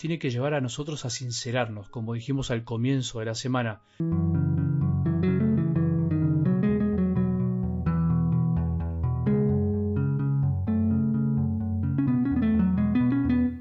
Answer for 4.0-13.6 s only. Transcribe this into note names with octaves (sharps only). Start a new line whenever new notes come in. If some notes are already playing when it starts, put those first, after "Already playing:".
Already playing: E3
F#2
C#3
C#3
F#2
F#2 E3
C#3 F#3
A3
C#3
E3
F#2 E3
F#2
D#3
C#3
B2 F#3
G#3
E2
G#3
E2
F#3
B2 F#3
B2
E2
E2 E3
B2
B2
E2
E2
B2
C#3 G#3
F#2
F#2
C#3
C#3
F#2
F#2 A3
C#3
C#3
F#2
F#2
C#3
C#4
B2 B3
C#4
E2
B3
A3
E2
F#3
B2 G#3
B3
B2
C#4
E2 B3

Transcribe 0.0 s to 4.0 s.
tiene que llevar a nosotros a sincerarnos, como dijimos al comienzo de la semana,